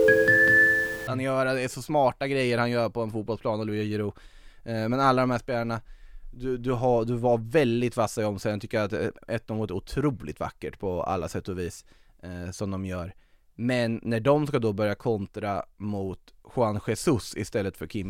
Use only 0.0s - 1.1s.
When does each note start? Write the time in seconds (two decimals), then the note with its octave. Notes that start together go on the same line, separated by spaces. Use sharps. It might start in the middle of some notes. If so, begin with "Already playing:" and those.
Already playing: E4 A4 C5
0.08 G#6
0.28 A6
0.48 A6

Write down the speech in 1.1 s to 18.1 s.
han gör, det är så smarta grejer han gör på en fotbollsplan, och Louis Giroud. Eh, Men alla de här spelarna du, du, har, du var väldigt vassa i omställningen, tycker jag att eh, ett de var otroligt vackert på alla sätt och vis eh, som de gör. Men när de ska då börja kontra mot Juan Jesus istället för Kim